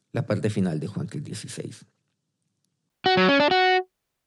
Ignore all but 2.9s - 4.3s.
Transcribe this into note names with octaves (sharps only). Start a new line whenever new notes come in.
F#4
F#3
C#4
D4
F#4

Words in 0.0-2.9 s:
La parte final de Juan 16.